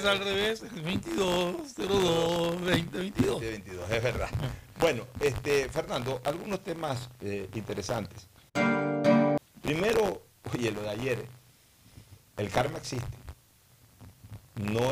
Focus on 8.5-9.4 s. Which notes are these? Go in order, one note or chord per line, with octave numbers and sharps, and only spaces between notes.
D3 G3 A#3 F5
D3 G3 A#3